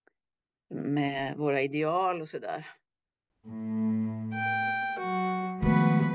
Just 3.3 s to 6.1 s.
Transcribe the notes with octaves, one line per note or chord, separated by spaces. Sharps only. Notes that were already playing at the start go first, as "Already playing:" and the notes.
A2 A3
G5
F#3 F#4
D#3 F3 G#3 A3 B3 F#4 B4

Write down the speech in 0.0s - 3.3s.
med våra ideal och sådär.